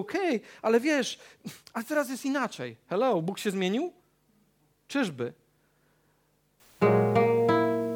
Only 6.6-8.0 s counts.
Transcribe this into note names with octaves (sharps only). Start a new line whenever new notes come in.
A#2 F#3 G#3
A#3
E4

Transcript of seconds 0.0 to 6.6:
okej, okay, ale wiesz, a teraz jest inaczej. Hello, Bóg się zmienił? Czyżby?